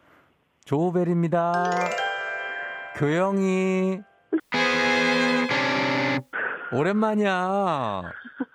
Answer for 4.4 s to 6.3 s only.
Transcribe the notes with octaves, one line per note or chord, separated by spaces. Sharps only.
B3 G#4 C5 G#5
C3 C#4 D4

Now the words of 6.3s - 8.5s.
오랜만이야.